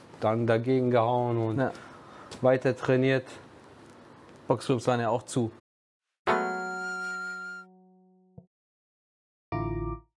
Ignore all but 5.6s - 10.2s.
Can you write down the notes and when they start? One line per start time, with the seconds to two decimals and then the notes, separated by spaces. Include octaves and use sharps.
6.27 F#3 G#3 A3 B3 F6
9.52 A1 D3 E4 F4 A#5 D6